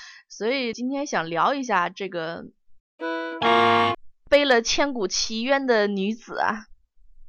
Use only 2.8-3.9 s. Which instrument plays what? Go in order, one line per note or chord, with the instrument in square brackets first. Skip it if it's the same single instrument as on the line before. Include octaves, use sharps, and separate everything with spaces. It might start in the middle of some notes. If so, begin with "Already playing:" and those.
[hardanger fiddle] E4 [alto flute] B4
[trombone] A#3 [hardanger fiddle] F4 [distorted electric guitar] A#4 G#5 [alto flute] C#6